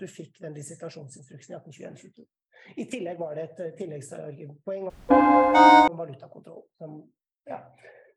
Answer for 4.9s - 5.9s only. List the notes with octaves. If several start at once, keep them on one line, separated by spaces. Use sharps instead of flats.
D4 C5 F5 G#5
D#4 F#5